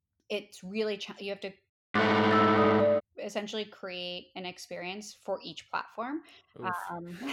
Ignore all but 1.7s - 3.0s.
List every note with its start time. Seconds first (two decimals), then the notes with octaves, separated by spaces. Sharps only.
1.95 G#2 A3 D6 F#6 A6
2.31 E6 A6
2.57 A4 D5 D#6
2.80 D5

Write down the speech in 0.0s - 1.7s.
it's really, ch- you have to